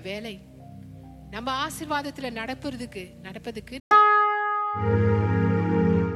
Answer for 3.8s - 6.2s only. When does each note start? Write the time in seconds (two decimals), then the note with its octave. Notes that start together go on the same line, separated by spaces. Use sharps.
3.91 G#4
4.73 F2 G#2 A#4